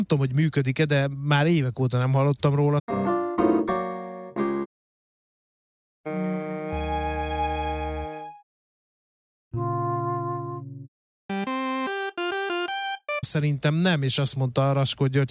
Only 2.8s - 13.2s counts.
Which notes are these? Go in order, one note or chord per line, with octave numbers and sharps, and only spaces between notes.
G2 C3 A#3
D4 F4 D5
F#2 A2 B3 D#4 F4
F#3 A#3 D5 G5 C#6 D6
C#2 G#3 G4
D#3 F#3
D2 G#5
A#2 C#3 F4
G3
C4
G4
F4
G4
F4
G5
D5